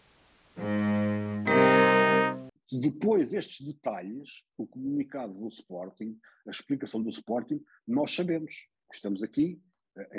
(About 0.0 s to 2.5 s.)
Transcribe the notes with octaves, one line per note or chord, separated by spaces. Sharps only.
G#2
C3 G3 D#4 A#4